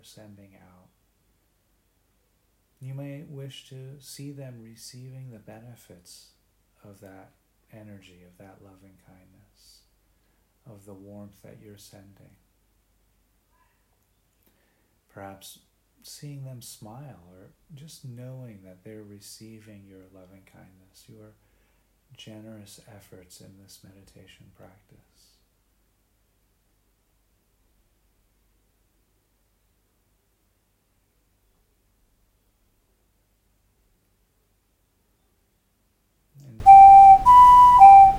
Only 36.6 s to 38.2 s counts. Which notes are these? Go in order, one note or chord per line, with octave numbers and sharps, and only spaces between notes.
G5
B5
G5